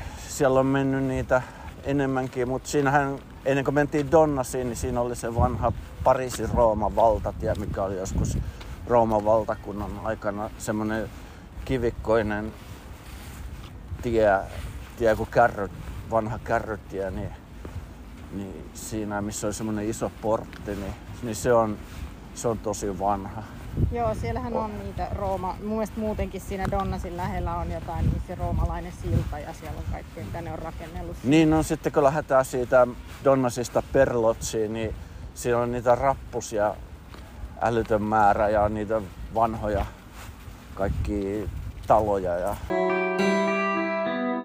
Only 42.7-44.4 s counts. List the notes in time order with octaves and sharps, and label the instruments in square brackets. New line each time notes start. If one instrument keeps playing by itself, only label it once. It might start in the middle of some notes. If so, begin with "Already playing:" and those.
Already playing: [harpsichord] F#3 [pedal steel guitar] E4
[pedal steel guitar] G4
[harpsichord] G3 [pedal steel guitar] E4
[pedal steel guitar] G4
E4
B3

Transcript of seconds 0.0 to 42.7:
siellä on mennyt niitä enemmänkin, mutta siinähän ennen kuin mentiin Donnasiin, niin siinä oli se vanha Pariisin Rooman valtatie, mikä oli joskus Rooman valtakunnan aikana semmoinen kivikkoinen tie, tie kuin kärryt, vanha kärrytie, niin, niin siinä missä on semmoinen iso portti, niin, niin se, on, se on tosi vanha. Joo, siellähän on niitä Rooma, mun muutenkin siinä Donnasin lähellä on jotain, niin se roomalainen silta ja siellä on kaikkea, mitä ne on rakennellut. Niin, no sitten kun lähdetään siitä Donnasista Perlotsiin, niin siinä on niitä rappusia älytön määrä ja niitä vanhoja kaikki taloja. Ja...